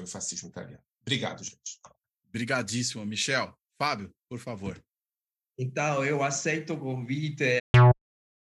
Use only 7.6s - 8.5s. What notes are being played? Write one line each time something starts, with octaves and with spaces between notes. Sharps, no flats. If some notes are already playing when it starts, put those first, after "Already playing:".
B2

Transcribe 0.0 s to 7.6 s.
o fascismo italiano. Obrigado, gente. Obrigadíssimo, Michel. Fábio, por favor. Então, eu aceito o convite